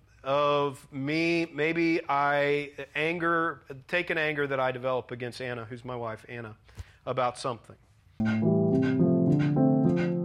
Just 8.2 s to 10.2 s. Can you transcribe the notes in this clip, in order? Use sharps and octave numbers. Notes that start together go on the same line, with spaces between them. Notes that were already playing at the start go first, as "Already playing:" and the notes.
Already playing: A2
E3 G3
C3
F3 A3
D3
A3 C4
F3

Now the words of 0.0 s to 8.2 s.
of me, maybe I anger, take an anger that I develop against Anna, who's my wife, Anna, about something.